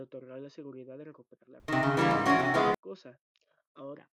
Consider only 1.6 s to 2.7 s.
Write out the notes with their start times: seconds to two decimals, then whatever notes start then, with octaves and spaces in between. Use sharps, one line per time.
1.68 C3 D#3
1.83 C#3
1.97 E3 G3 A#3
2.11 G#2
2.26 E3 G#3 C#4 F#4
2.40 C3
2.54 F3 G#3 B3 E4